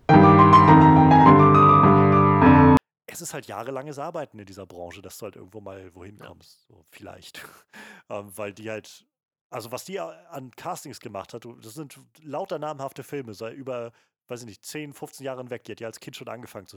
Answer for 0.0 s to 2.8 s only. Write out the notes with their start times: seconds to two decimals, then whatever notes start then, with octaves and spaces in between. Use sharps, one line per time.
0.09 G2 D#3 G5
0.23 D6
0.39 C6
0.53 C6
0.68 F2 D#3 A#5
0.81 A#5
0.96 G5
1.11 G#5
1.20 A#5
1.25 G2 D3 C6
1.39 D6
1.54 D#6
1.69 D6
1.83 G2 D3
2.12 D6
2.41 F2 D3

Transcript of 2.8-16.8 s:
es ist halt jahrelanges Arbeiten in dieser Branche, dass du halt irgendwo mal wohin kommst, ja. so vielleicht. ähm, weil die halt, also was die an Castings gemacht hat, das sind lauter namhafte Filme, sei über, weiß ich nicht, 10, 15 Jahre hinweg, die hat ja als Kind schon angefangen zu